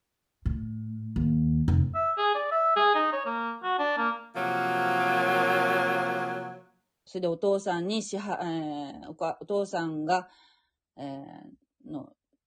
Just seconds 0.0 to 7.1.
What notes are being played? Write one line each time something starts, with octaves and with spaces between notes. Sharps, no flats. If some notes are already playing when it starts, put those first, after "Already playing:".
A2
D#2
F1
E5
G#4
D5
E5
G#4
D#4
C#5
A#3
F#4
D4
A#3
C3 F3 F#3 A#3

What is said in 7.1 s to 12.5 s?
それでお父さんに支払、えー、おお父さんが、えー、の、